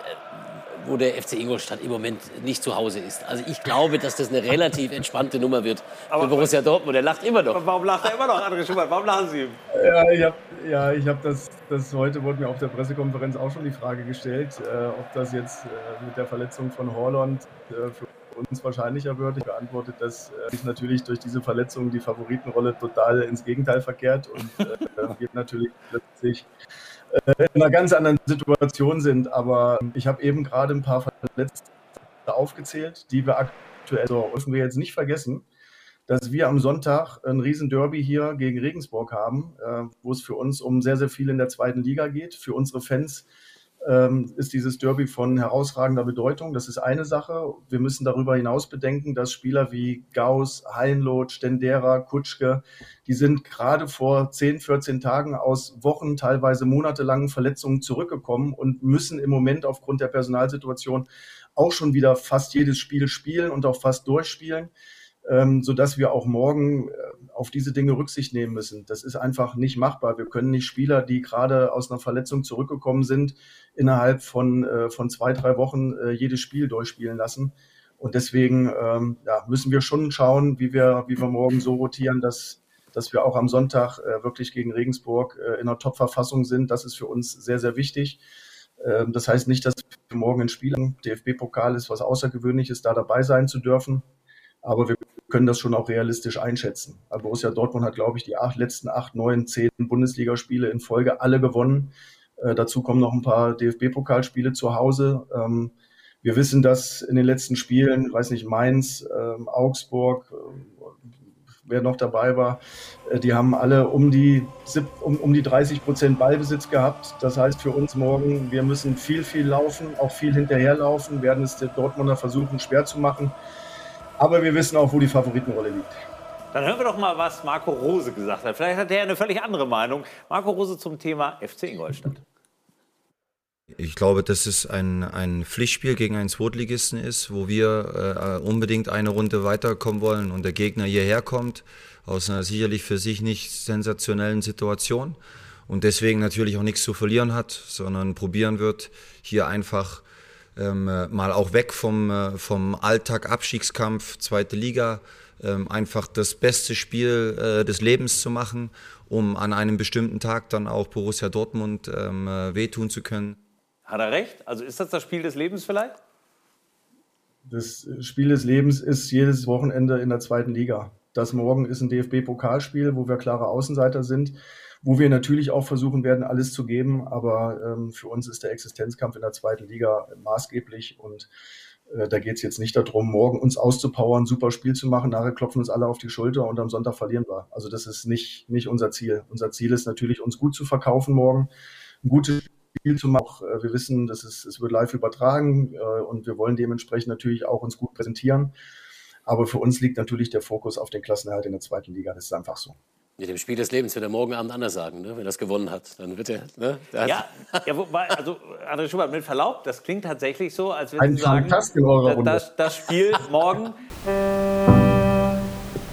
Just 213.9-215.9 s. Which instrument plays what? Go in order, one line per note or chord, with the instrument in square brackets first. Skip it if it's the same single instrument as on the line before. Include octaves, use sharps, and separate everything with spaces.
[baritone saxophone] G3
[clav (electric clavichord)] B1 G2 B3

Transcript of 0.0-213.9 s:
wo der FC Ingolstadt im Moment nicht zu Hause ist. Also ich glaube, dass das eine relativ entspannte Nummer wird Aber für Borussia Dortmund. Der lacht immer noch. Warum lacht er immer noch, André Schubert? Warum lachen Sie? Ja, ich habe ja, hab das, das heute wurde mir auf der Pressekonferenz auch schon die Frage gestellt, äh, ob das jetzt äh, mit der Verletzung von Horland äh, für uns wahrscheinlicher wird. Ich beantworte, dass äh, sich natürlich durch diese Verletzung die Favoritenrolle total ins Gegenteil verkehrt und äh, wir natürlich plötzlich äh, in einer ganz anderen Situation sind. Aber ich habe eben gerade ein paar Verletzte aufgezählt, die wir aktuell, so dürfen wir jetzt nicht vergessen, dass wir am Sonntag ein Riesenderby hier gegen Regensburg haben, äh, wo es für uns um sehr, sehr viel in der zweiten Liga geht. Für unsere Fans ähm, ist dieses Derby von herausragender Bedeutung. Das ist eine Sache. Wir müssen darüber hinaus bedenken, dass Spieler wie Gauss, Heinloth, Stendera, Kutschke, die sind gerade vor 10, 14 Tagen aus Wochen, teilweise monatelangen Verletzungen zurückgekommen und müssen im Moment aufgrund der Personalsituation auch schon wieder fast jedes Spiel spielen und auch fast durchspielen ähm, sodass wir auch morgen äh, auf diese Dinge Rücksicht nehmen müssen. Das ist einfach nicht machbar. Wir können nicht Spieler, die gerade aus einer Verletzung zurückgekommen sind, innerhalb von, äh, von zwei, drei Wochen äh, jedes Spiel durchspielen lassen. Und deswegen ähm, ja, müssen wir schon schauen, wie wir, wie wir morgen so rotieren, dass, dass wir auch am Sonntag äh, wirklich gegen Regensburg äh, in einer Top-Verfassung sind. Das ist für uns sehr, sehr wichtig. Ähm, das heißt nicht, dass wir morgen in Spielen, DFB-Pokal ist was Außergewöhnliches, da dabei sein zu dürfen. Aber wir können das schon auch realistisch einschätzen. Borussia Dortmund hat, glaube ich, die acht, letzten acht, neun, zehn Bundesligaspiele in Folge alle gewonnen. Äh, dazu kommen noch ein paar DFB-Pokalspiele zu Hause. Ähm, wir wissen, dass in den letzten Spielen, weiß nicht, Mainz, ähm, Augsburg, äh, wer noch dabei war, äh, die haben alle um die, um, um die 30 Prozent Ballbesitz gehabt. Das heißt für uns morgen, wir müssen viel, viel laufen, auch viel hinterherlaufen, werden es der Dortmunder versuchen schwer zu machen. Aber wir wissen auch, wo die Favoritenrolle liegt. Dann hören wir doch mal, was Marco Rose gesagt hat. Vielleicht hat er eine völlig andere Meinung. Marco Rose zum Thema FC Ingolstadt. Ich glaube, dass es ein, ein Pflichtspiel gegen einen Zweitligisten ist, wo wir äh, unbedingt eine Runde weiterkommen wollen und der Gegner hierher kommt, aus einer sicherlich für sich nicht sensationellen Situation und deswegen natürlich auch nichts zu verlieren hat, sondern probieren wird, hier einfach ähm, mal auch weg vom, äh, vom Alltag Abstiegskampf, zweite Liga, ähm, einfach das beste Spiel äh, des Lebens zu machen, um an einem bestimmten Tag dann auch Borussia Dortmund ähm, äh, wehtun zu können. Hat er recht? Also ist das das Spiel des Lebens vielleicht? Das Spiel des Lebens ist jedes Wochenende in der zweiten Liga. Das morgen ist ein DFB-Pokalspiel, wo wir klare Außenseiter sind, wo wir natürlich auch versuchen werden, alles zu geben. Aber ähm, für uns ist der Existenzkampf in der zweiten Liga maßgeblich und äh, da geht es jetzt nicht darum, morgen uns auszupowern, super Spiel zu machen, nachher klopfen uns alle auf die Schulter und am Sonntag verlieren wir. Also das ist nicht, nicht unser Ziel. Unser Ziel ist natürlich, uns gut zu verkaufen morgen, ein gutes Spiel zu machen. Äh, wir wissen, dass es, es wird live übertragen äh, und wir wollen dementsprechend natürlich auch uns gut präsentieren. Aber für uns liegt natürlich der Fokus auf den Klassenerhalt in der zweiten Liga. Das ist einfach so. Mit dem Spiel des Lebens wird er morgen Abend anders sagen, ne? wenn er es gewonnen hat. Dann wird er. Ne? Ja, ja, wobei, also André Schubert, mit Verlaub, das klingt tatsächlich so, als würden Sie sagen, das, das, Spiel morgen,